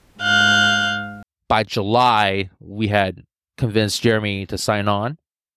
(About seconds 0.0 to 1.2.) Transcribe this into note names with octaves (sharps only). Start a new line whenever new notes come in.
G#2 F5 F#6 G6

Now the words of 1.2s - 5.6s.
by July, we had convinced Jeremy to sign on.